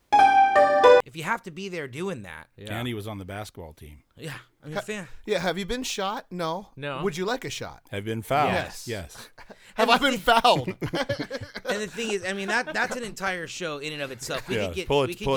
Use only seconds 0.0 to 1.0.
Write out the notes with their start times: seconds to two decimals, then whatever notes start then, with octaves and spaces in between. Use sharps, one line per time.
0.13 G#5
0.19 G5
0.56 D5
0.84 B4